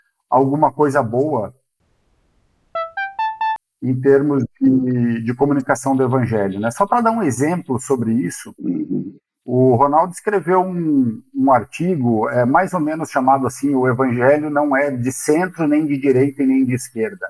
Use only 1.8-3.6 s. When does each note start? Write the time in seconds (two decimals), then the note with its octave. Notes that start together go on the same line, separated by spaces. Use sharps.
2.75 E5
2.97 G5
3.19 A5
3.41 A5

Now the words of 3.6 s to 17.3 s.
em termos de, de comunicação do evangelho. Né? Só para dar um exemplo sobre isso, o Ronaldo escreveu um, um artigo é, mais ou menos chamado assim, o evangelho não é de centro, nem de direita e nem de esquerda.